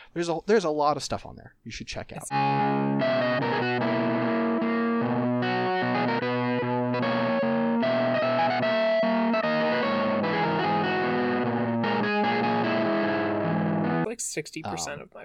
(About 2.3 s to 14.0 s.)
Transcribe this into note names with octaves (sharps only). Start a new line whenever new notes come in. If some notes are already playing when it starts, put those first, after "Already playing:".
Already playing: C#3 G#3 G#5
C#3
B2 E5
D#5
B2 A#4
G#4
F#4
A#3 E4
A#3
A#3
B2
F#3 F#4
B2
G#4
A#4
B2 B4
B2
B4
A#3 C#5
A#3
B2 E5
D#5
B2 E5
G#5
F#5
A#3 E5
A#3
E5
A#3 D#5
A#4
B4
G#2 C#5
E3 B4
G#4
A#4
F#4
G#2 G#4
F#4
B3
A#2
G#3 A#4
G#4
A#2 G#4
G#4
G#3 E4
G#2
E3
B3